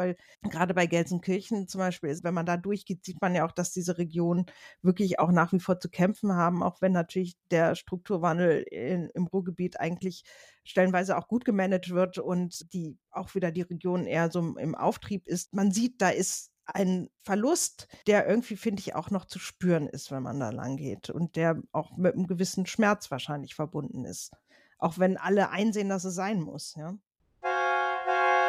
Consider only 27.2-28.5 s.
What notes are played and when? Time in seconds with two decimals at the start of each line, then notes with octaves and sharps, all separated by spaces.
27.44 F#4 C5 F5 G#5
28.06 F#4 C5 F5 G#5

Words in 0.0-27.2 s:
Weil gerade bei Gelsenkirchen zum Beispiel ist, wenn man da durchgeht, sieht man ja auch, dass diese Regionen wirklich auch nach wie vor zu kämpfen haben, auch wenn natürlich der Strukturwandel in, im Ruhrgebiet eigentlich stellenweise auch gut gemanagt wird und die auch wieder die Region eher so im Auftrieb ist. Man sieht, da ist ein Verlust, der irgendwie, finde ich, auch noch zu spüren ist, wenn man da lang geht und der auch mit einem gewissen Schmerz wahrscheinlich verbunden ist. Auch wenn alle einsehen, dass es sein muss, ja.